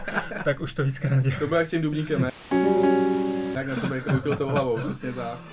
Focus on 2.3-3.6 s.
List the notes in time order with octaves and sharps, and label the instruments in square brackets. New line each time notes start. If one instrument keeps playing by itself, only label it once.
[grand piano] F#3 [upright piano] C#4
[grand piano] G3 [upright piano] C#4
[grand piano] F#3
[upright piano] C#4